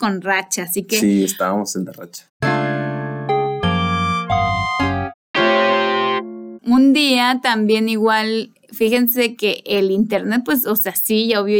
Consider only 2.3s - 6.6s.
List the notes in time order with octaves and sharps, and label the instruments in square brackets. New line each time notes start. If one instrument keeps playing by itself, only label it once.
[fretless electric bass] C#3 G#3 [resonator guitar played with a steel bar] A3 D4 F4 [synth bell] G#6
[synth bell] G#4 G5
[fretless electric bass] F#2 [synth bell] F3 G#6 G7 [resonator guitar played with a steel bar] A#3 [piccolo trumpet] D6
[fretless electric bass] G#1 F#2 [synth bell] F5 F#5 D#6 [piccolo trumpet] C6
[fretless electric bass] F#1 F#2 [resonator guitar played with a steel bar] C#4 G4
[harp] A3 F4 C#5 [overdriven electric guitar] G4 C5